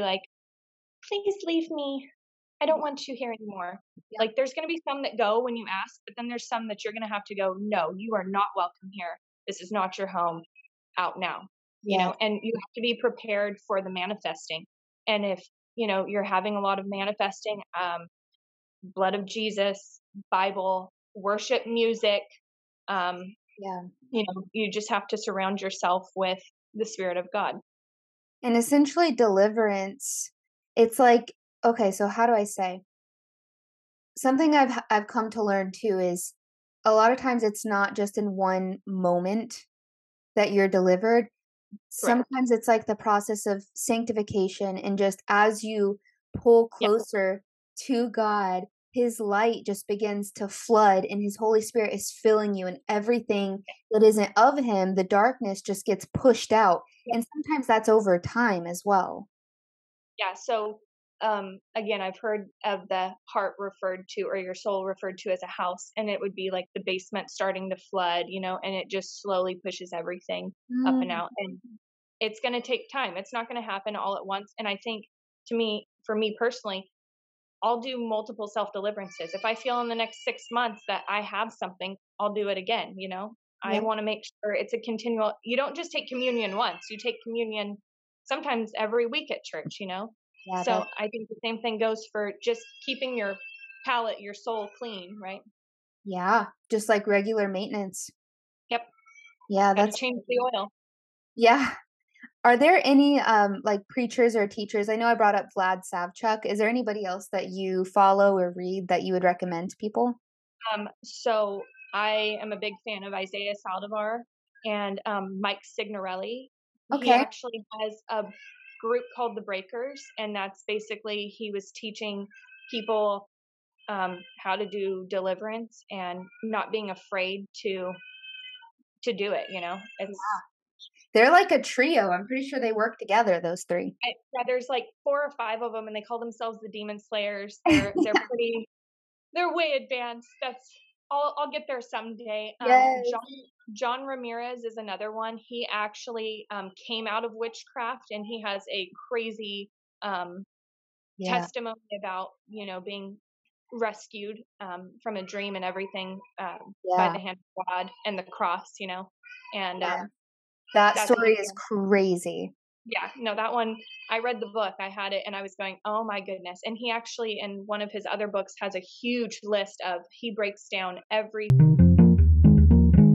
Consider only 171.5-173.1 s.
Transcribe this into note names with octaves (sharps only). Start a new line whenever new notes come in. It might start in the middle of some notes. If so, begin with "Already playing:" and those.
Already playing: C3
D#3
F2 F3
F3 A#3
D#2
D#3 G#3
D#2
F3 A#3
F3
D#3 G#3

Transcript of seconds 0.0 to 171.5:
like, please leave me. I don't want you here anymore. Yeah. Like there's going to be some that go when you ask, but then there's some that you're going to have to go, no, you are not welcome here. This is not your home. Out now. Yeah. You know, and you have to be prepared for the manifesting. And if, you know, you're having a lot of manifesting, um, blood of Jesus, Bible, worship music, um, yeah. You know, you just have to surround yourself with the Spirit of God. And essentially, deliverance, it's like, okay, so how do I say? Something I've I've come to learn too is a lot of times it's not just in one moment that you're delivered. Sometimes right. it's like the process of sanctification and just as you pull closer to God, his light just begins to flood and his holy spirit is filling you and everything that isn't of him the darkness just gets pushed out. And sometimes that's over time as well. Yeah so um again i've heard of the heart referred to or your soul referred to as a house and it would be like the basement starting to flood you know and it just slowly pushes everything mm. up and out and it's going to take time it's not going to happen all at once and i think to me for me personally I'll do multiple self deliverances. If I feel in the next six months that I have something, I'll do it again. You know, I want to make sure it's a continual, you don't just take communion once, you take communion sometimes every week at church, you know? Yeah, so I think the same thing goes for just keeping your palate, your soul clean, right? Yeah, just like regular maintenance. Yep. Yeah, that's change the oil. Yeah, are there any um, like preachers or teachers? I know I brought up Vlad Savchuk. Is there anybody else that you follow or read that you would recommend to people? Um, so I am a big fan of Isaiah Saldivar and um, Mike Signorelli. Okay. He actually has a group called the Breakers, and that's basically he was teaching people um, how to do deliverance and not being afraid to to do it. You know, it's yeah. They're like a trio. I'm pretty sure they work together. Those three. I, yeah, there's like four or five of them, and they call themselves the Demon Slayers. They're they're pretty. They're way advanced. That's. I'll I'll get there someday. Um. John, John Ramirez is another one. He actually um, came out of witchcraft, and he has a crazy um, yeah. testimony about you know being rescued um, from a dream and everything um, yeah. by the hand of God and the cross, you know. And yeah. um, that story is crazy. Yeah, no, that one, I read the book, I had it, and I was going, oh my goodness. And he actually, in one of his other books, has a huge list of, he breaks down every